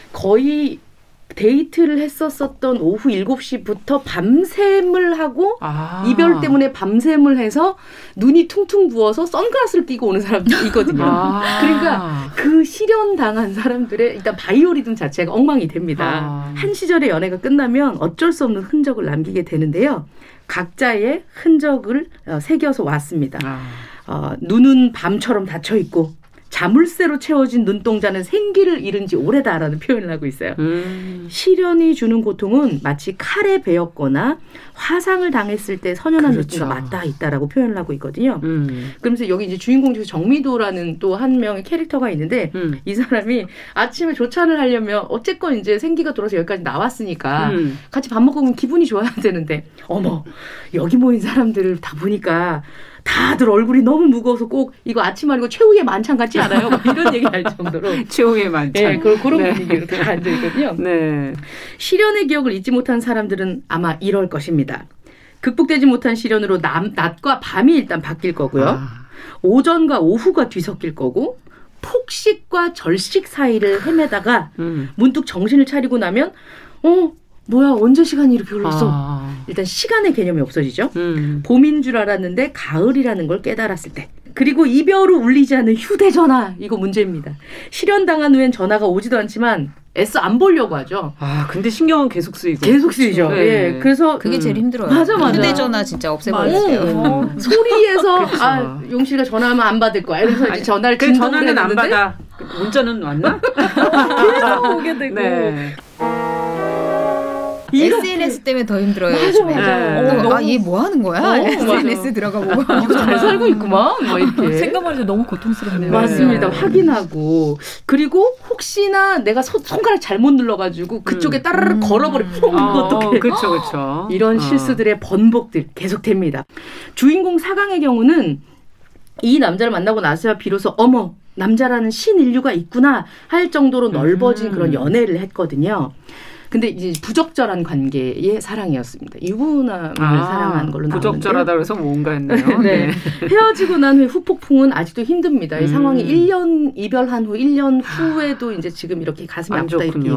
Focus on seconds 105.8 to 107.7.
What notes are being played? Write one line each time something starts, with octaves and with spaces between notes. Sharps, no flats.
E3 A#3 G#5 A#5
C#4 G4 G#4 D5 D#5 F#5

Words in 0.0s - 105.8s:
거의 데이트를 했었었던 오후 7시부터 밤샘을 하고 아. 이별 때문에 밤샘을 해서 눈이 퉁퉁 부어서 선글라스를 끼고 오는 사람들이 있거든요. 아. 그러니까 그 실현 당한 사람들의 일단 바이오리듬 자체가 엉망이 됩니다. 아. 한 시절의 연애가 끝나면 어쩔 수 없는 흔적을 남기게 되는데요. 각자의 흔적을 어, 새겨서 왔습니다. 아. 어, 눈은 밤처럼 닫혀 있고 자물쇠로 채워진 눈동자는 생기를 잃은 지 오래다라는 표현을 하고 있어요. 음. 시련이 주는 고통은 마치 칼에 베었거나 화상을 당했을 때 선연한 그렇죠. 느낌과 맞닿아 있다라고 표현을 하고 있거든요. 음. 그러면서 여기 이제 주인공 중에 정미도라는 또 한 명의 캐릭터가 있는데 음. 이 사람이 아침에 조찬을 하려면 어쨌건 이제 생기가 돌아서 여기까지 나왔으니까 음. 같이 밥 먹고 기분이 좋아야 되는데 어머 여기 모인 사람들을 다 보니까 다들 얼굴이 너무 무거워서 꼭 이거 아침 아니고 최후의 만찬 같지 않아요? 막 이런 얘기 할 정도로 최후의 만찬. 예, 그, 그런 네. 분위기로 다 앉아 있거든요. 네. 시련의 기억을 잊지 못한 사람들은 아마 이럴 것입니다. 극복되지 못한 시련으로 남, 낮과 밤이 일단 바뀔 거고요. 아. 오전과 오후가 뒤섞일 거고 폭식과 절식 사이를 헤매다가 음. 문득 정신을 차리고 나면 어 뭐야 언제 시간이 이렇게 흘렀어? 아. 일단 시간의 개념이 없어지죠. 음. 봄인 줄 알았는데 가을이라는 걸 깨달았을 때. 그리고 이별후 울리지 않는 휴대전화 이거 문제입니다. 실현당한 후엔 전화가 오지도 않지만 애써 안 보려고 하죠. 아, 근데 신경은 계속 쓰이고. 계속 쓰이죠. 네. 예, 그래서 그게 음. 제일 힘들어요. 맞아, 맞아. 휴대전화 진짜 없애버리세요. 어, 소리에서 그렇죠. 아 용실이가 전화하면 안 받을 거야. 이제 전화를 그 전화는 안 받아. 문자는 왔나? 계속 오게 되고 네.